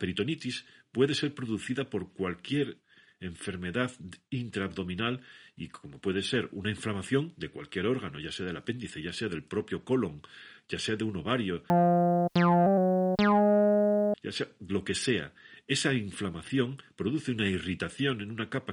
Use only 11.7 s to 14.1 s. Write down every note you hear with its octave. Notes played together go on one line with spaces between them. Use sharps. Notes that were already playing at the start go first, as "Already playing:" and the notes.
Already playing: F3
F3
G3
F#3
G#3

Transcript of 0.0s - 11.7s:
peritonitis puede ser producida por cualquier enfermedad intraabdominal y como puede ser una inflamación de cualquier órgano, ya sea del apéndice, ya sea del propio colon, ya sea de un ovario,